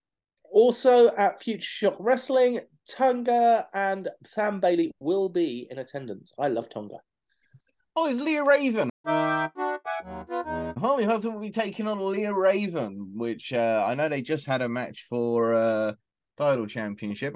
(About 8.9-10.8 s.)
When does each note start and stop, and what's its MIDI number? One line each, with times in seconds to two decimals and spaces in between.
9.07 9.45 51
9.07 9.45 63
9.07 9.45 76
9.07 9.45 86
9.07 9.45 91
9.58 9.75 62
9.58 9.75 66
9.86 9.99 76
9.86 9.99 78
9.86 9.99 80
9.86 9.99 86
10.03 10.21 39
10.03 10.21 54
10.30 10.41 59
10.30 10.41 65
10.45 10.70 40
10.45 10.70 63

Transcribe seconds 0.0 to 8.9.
Also at Future Shock Wrestling, Tonga and Sam Bailey will be in attendance. I love Tonga. Oh, it's Leah Raven.